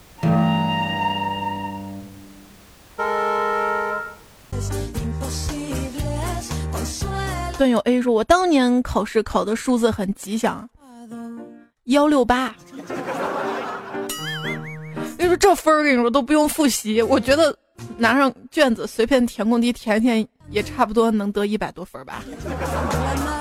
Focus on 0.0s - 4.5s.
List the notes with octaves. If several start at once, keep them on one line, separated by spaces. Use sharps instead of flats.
G2 E3 A3 A#5
G#3 A4 A#4